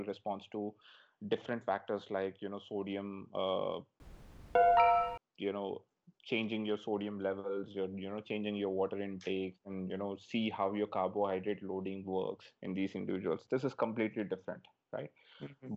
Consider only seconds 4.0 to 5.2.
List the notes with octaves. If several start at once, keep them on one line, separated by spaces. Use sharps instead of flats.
B4 F5
A#5 E6 D7